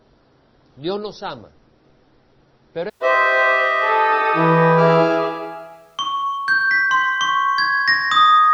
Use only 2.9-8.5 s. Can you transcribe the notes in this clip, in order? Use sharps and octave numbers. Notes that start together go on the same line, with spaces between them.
G4 C5 D#5 E5
A4 D#6
E3 E4
G#4 E5 D6 F6
C#6
G6
B6
C6
C#6
G#6
A#6
D#6